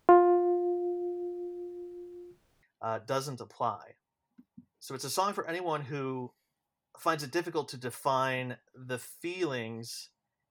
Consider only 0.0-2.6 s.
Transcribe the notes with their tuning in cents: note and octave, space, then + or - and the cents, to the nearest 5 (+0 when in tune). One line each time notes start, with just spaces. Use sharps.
F4 +15